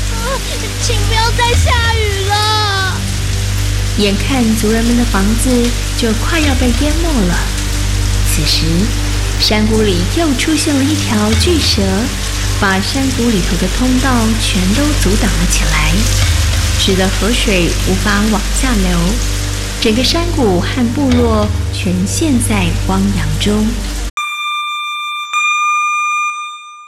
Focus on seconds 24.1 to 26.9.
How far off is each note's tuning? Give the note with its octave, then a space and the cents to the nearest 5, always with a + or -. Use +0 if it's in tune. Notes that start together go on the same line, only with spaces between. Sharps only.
D6 +25
D6 +45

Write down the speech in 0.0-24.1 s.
啊，请不要再下雨了！眼看族人们的房子就快要被淹没了，此时山谷里又出现了一条巨蛇。把山谷里头的通道全都阻挡了起来，使得河水无法往下流，整个山谷和部落全陷在汪洋中。